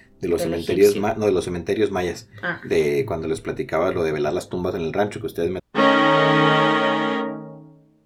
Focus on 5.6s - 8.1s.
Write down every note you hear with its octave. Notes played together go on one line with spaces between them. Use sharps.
D#3 A3 C#4 A#4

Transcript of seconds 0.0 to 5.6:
de los cementerios no, de los cementerios mayas ah. de cuando les platicaba lo de velar las tumbas en el rancho que ustedes me